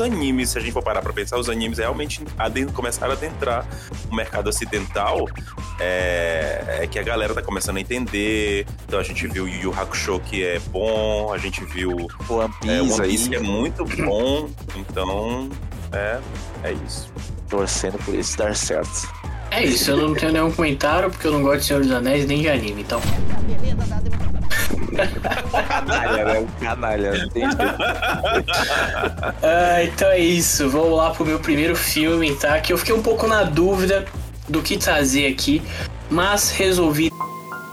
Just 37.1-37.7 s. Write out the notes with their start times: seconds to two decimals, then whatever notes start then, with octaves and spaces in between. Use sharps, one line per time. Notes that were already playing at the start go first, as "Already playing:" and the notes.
Already playing: E3 C6
37.20 C6
37.52 F6